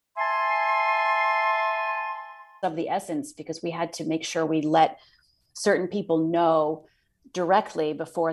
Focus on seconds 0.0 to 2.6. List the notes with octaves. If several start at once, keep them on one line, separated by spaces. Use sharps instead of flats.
E5 G#5 A5 C6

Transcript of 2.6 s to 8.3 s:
of the essence because we had to make sure we let certain people know directly before